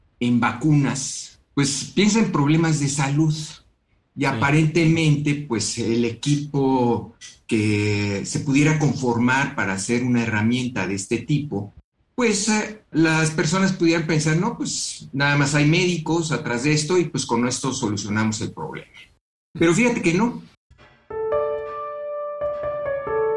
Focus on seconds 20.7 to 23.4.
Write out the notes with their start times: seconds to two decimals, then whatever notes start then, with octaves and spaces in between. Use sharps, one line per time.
21.10 A4
21.32 D5
22.41 D5
22.63 D5
22.86 C#5
23.07 A4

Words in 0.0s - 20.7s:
en vacunas, pues piensa en problemas de salud. Y aparentemente, pues el equipo que se pudiera conformar para hacer una herramienta de este tipo, pues eh, las personas pudieran pensar, no, pues nada más hay médicos atrás de esto y pues con esto solucionamos el problema. Pero fíjate que no,